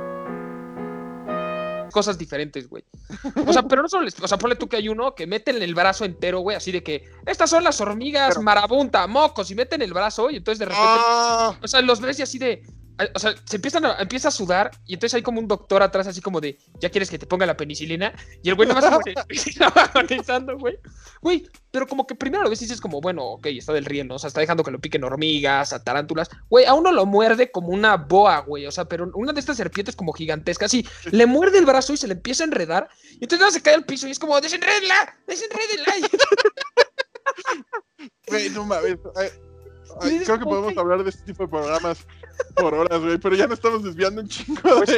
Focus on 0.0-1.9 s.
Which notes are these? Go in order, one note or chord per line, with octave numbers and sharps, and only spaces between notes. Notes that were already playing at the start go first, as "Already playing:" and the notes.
Already playing: F3 B3 F4 G#4 C#5
F3 B3 F4 G#4
F3 B3 F4 G#4
F3 B3 F4 G#4 D#5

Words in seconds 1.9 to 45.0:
cosas diferentes, güey. O sea, pero no solo les. O sea, ponle tú que hay uno que meten el brazo entero, güey, así de que estas son las hormigas Pero- marabunta, mocos, y meten el brazo y entonces de repente. Ah, O sea, los ves y así de. O sea, se empiezan a, empieza a sudar y entonces hay como un doctor atrás así como de, ¿ya quieres que te ponga la penicilina? Y el güey nada más como de, agonizando, güey. Güey, pero como que primero lo ves y dices como, bueno, ok, está del río, ¿no? O sea, está dejando que lo piquen hormigas, a tarántulas. Güey, a uno lo muerde como una boa, güey. O sea, pero una de estas serpientes como gigantescas, así, le muerde el brazo y se le empieza a enredar. Y entonces nada, se cae al piso y es como, desenrédela, desenrédela. Güey, no mames. Creo que podemos hablar de este tipo de programas por horas, güey, pero ya no estamos desviando un chingo Pues de...